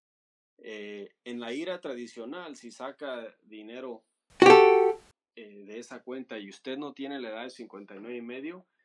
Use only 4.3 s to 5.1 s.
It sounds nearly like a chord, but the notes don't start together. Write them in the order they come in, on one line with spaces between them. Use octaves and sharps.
F#4 G4 A4